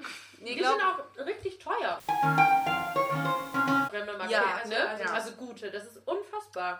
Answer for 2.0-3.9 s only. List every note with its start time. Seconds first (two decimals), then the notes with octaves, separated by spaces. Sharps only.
2.08 G#5
2.22 D#3 A#3 C#4
2.38 G5
2.66 F2 F5
2.96 C#5
3.10 D#3 A#3 C#4
3.25 C5
3.54 C3 C#4
3.67 C#4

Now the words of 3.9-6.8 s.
wenn man mal Ja, guckt, ne? Also, Ja. also gute, das ist unfassbar.